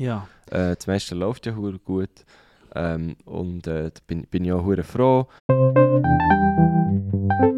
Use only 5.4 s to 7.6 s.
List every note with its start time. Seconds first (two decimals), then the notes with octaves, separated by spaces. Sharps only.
5.49 C3 C5
5.76 D4 C5
6.04 E2 G5
6.20 A5
6.30 G3 G5
6.58 E3
6.86 G2
7.13 G2
7.30 G5
7.39 C4 A4